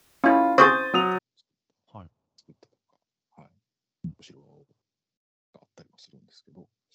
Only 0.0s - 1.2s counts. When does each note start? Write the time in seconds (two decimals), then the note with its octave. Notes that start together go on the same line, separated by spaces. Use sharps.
0.24 C#4 E4 F4
0.58 C4 F#4 G#4 C5 D#6 G6 A6
0.94 F#3 D#6 F7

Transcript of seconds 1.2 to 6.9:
作った、はい作ったとか、はい、お城があったりもするんですけど、